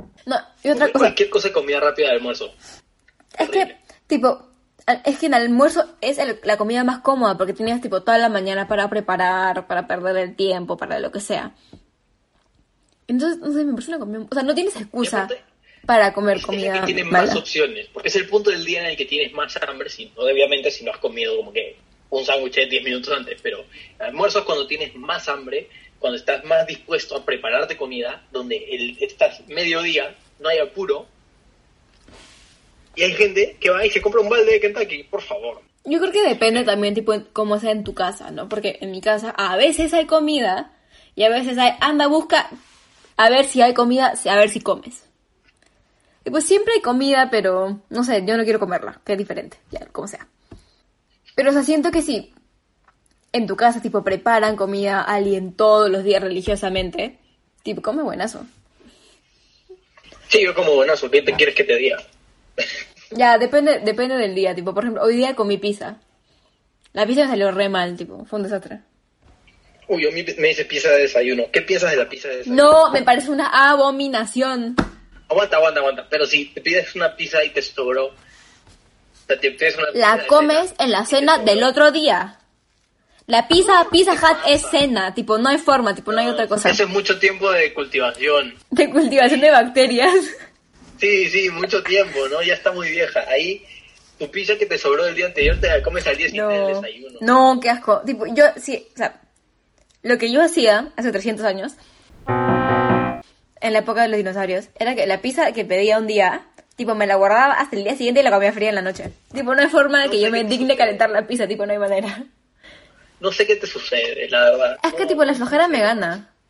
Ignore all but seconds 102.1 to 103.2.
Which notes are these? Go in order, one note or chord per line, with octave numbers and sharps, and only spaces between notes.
B2 C4
B1
B2
B1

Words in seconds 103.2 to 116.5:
en la época de los dinosaurios, era que la pizza que pedía un día, tipo, me la guardaba hasta el día siguiente y la comía fría en la noche. Tipo, no hay forma de que No yo me digne calentar la pizza, tipo, no hay manera. No sé qué te sucede, la verdad. Es que, tipo, la flojera me gana.